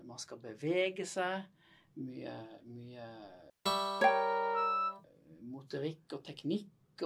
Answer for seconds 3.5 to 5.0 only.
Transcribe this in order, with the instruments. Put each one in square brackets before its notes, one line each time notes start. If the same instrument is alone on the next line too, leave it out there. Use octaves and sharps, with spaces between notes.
[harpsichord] G3 E5 C#6
[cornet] A#4 [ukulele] C#5 G5
[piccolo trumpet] E6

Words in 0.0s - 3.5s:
man skal bevege seg. Mye, mye